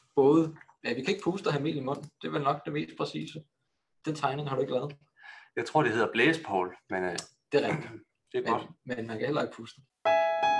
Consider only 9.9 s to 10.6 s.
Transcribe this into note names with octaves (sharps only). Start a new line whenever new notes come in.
E5 G#5
G#5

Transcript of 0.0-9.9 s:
både, ja, vi kan ikke puste og have mel i munden. Det er vel nok det mest præcise. Den tegning har du ikke lavet. Jeg tror, det hedder blæspål, men øh, det er rigtigt. Det er men, godt. men man kan heller ikke puste.